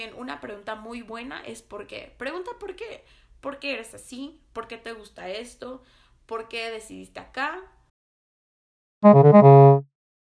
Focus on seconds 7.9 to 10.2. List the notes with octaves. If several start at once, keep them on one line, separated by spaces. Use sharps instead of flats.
G#3
C#3
D3
G#3
C#3